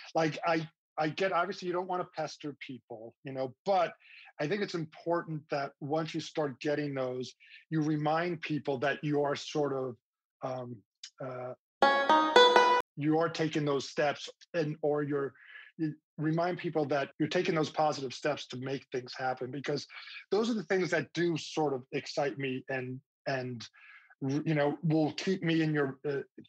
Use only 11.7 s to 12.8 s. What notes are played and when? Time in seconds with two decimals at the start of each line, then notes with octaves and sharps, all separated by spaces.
11.82 C#4
12.09 D#4
12.36 B4
12.56 B4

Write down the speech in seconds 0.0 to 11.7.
Like i i get obviously you don't want to pester people you know but i think it's important that once you start getting those you remind people that you are sort of um, uh,